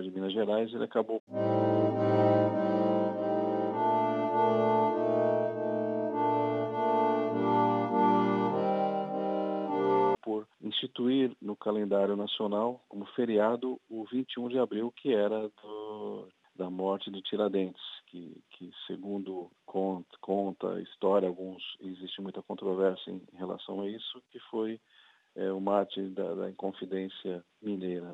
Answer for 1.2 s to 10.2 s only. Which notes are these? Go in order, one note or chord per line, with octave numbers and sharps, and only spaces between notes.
A2 G3 C4 D#4
A2 G3 C4 D#4
A2 G3 C4 D#4
A2 G3 C4 D#4
A#2 A3 D4
A#2 A3 D4
A#2 A3 D#4
A#2 A3 D#4
A#2 A3 D4
A#2 A3 D4
A#2 G3 A#3 D4
A#2 G3 A#3 D4
D#3 G3 C4
D#3 G3 C4
C3 G3 A#3 D4